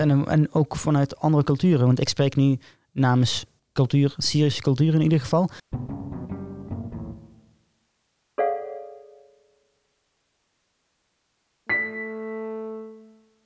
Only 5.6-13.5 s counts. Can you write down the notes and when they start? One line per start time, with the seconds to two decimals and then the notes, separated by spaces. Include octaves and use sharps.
5.73 D2 A2 C3 B3
5.89 F1 C#2 G2 C#4
6.12 F#1 F2 B2
6.29 F#1 F#2 G3 C#4
6.70 F1 F#2 A2 A#3
6.92 A#1 D#2 A2
8.38 G#4 A4 C#5 D5 F5 F#5
11.69 A3 B6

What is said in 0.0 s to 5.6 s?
en, en ook vanuit andere culturen. Want ik spreek nu namens cultuur, Syrische cultuur in ieder geval.